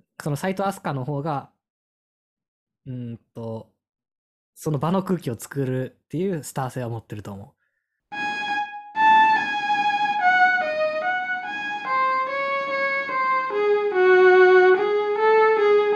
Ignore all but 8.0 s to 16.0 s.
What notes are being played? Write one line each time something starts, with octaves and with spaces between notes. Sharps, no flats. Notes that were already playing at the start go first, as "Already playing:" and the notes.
G#5
A5
G#5
F#5
D#5
F#5
G#5
C5
C#5
C#5
C5
G#4
F#4
G#4
A4
G#4